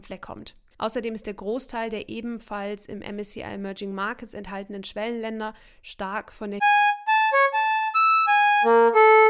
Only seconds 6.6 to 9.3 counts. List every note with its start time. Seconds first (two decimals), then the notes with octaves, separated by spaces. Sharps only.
6.61 G#5
7.08 A5
7.33 C#5
7.54 A5
7.95 E6
8.27 G#5
8.64 A#3
8.95 A4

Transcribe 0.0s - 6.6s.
Fleck kommt. Außerdem ist der Großteil der ebenfalls im MSCI Emerging Markets enthaltenen Schwellenländer stark von der